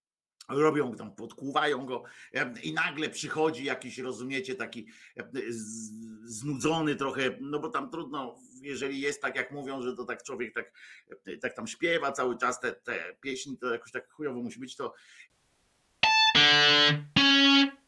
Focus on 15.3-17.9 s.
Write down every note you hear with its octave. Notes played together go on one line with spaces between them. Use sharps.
A5
D3
C#4